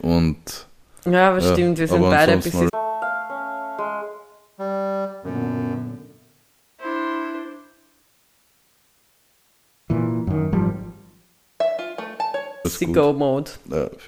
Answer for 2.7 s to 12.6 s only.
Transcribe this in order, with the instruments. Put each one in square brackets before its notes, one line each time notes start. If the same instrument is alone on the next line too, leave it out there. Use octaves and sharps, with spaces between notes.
[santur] A3
F5
C#4
G#3
[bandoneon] G3
[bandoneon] F#2 [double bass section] A#2 D3 B3
[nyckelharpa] D4 C5 [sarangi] E4
[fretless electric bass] A#2 E3
F#2 D#3
G#1 F3 G3
[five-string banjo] E5
F4
A3
A5
C#5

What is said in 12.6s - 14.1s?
Sicko-Mode, ja,